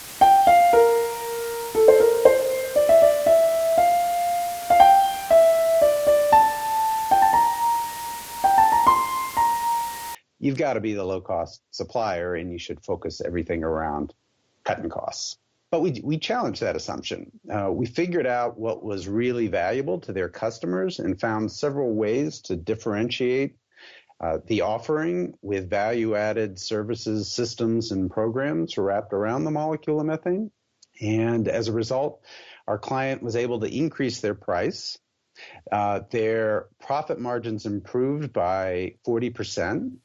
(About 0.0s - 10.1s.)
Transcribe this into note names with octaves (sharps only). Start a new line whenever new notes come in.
G5
F5
A#4
A4
C5
A#4
C5
D5
E5
D5
E5
F5
F5
G5
E5
D5
D5
A5
G5
A5
A#5
G5
A5
A#5
C6
A#5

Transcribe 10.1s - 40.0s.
you've got to be the low cost supplier and you should focus everything around cutting costs. But we, we challenged that assumption. Uh, we figured out what was really valuable to their customers and found several ways to differentiate uh, the offering with value added services, systems, and programs wrapped around the molecule of methane. And as a result, our client was able to increase their price uh, their profit margins improved by 40%.